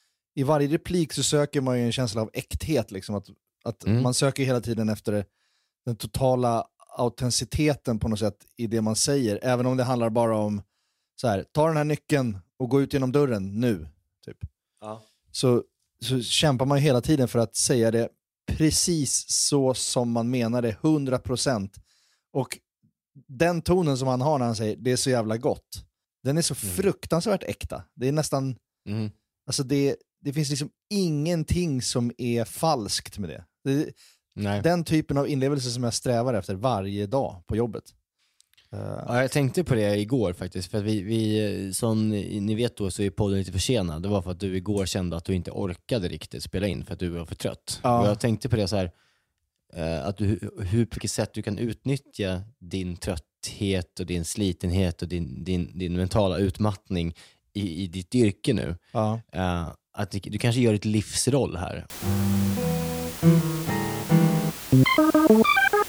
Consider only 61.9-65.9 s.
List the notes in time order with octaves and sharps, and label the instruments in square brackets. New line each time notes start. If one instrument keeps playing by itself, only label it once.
[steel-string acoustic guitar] G2 A#2
E2 B3
E3 F3
D#3
D2 A2 G3 G#4 D5 A#5
D#3 E3 G3 G#3 D4
[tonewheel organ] C3
C6
D#4
D#4
A3
D6
G5
G#4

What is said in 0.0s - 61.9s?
i varje replik så söker man ju en känsla av äkthet. Liksom, att att Mm. Man söker hela tiden efter den totala autenticiteten på något sätt i det man säger. Även om det handlar bara om, så här, ta den här nyckeln och gå ut genom dörren nu. Typ. Ja. Så, så kämpar man hela tiden för att säga det precis så som man menar det, 100%. Och den tonen som han har när han säger det är så jävla gott, den är så fruktansvärt äkta. Det är nästan, Mm. alltså det, det finns liksom ingenting som är falskt med det. det Nej. den typen av inlevelse som jag strävar efter varje dag på jobbet. Eh, Ja, jag tänkte på det igår faktiskt, för att vi, vi, som ni vet då så är podden lite försenad. Det var för att du igår kände att du inte orkade riktigt spela in för att du var för trött. Ja. Och jag tänkte på det så här, eh, att du, hur, på vilket sätt du kan utnyttja din trötthet och din slitenhet och din, din, din mentala utmattning i, i ditt yrke nu. ja. Eh, att du, du kanske gör ett livsroll här.